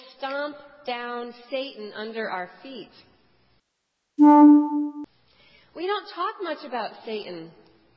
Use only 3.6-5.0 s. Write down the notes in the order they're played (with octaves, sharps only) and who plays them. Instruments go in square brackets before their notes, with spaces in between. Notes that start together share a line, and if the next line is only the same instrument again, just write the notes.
[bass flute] D4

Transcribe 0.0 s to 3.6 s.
stomp down Satan under our feet.